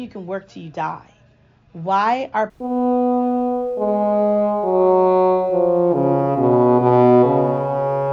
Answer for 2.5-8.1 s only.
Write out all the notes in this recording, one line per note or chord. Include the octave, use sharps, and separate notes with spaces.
B3
G#3
F#3
F3
C#3
B2
B2
C#3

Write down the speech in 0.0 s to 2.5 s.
you can work till you die. Why are